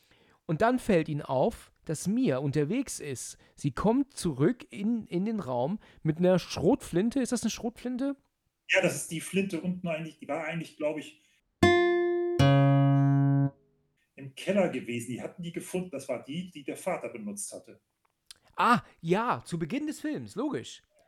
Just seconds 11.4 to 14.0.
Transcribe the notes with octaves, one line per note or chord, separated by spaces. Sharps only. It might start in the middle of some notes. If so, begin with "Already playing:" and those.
F4
C#3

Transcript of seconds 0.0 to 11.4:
Und dann fällt ihnen auf, dass Mia unterwegs ist. Sie kommt zurück in, in den Raum mit einer Schrotflinte. Ist das eine Schrotflinte? Ja, das ist die Flinte unten eigentlich, die war eigentlich, glaube ich,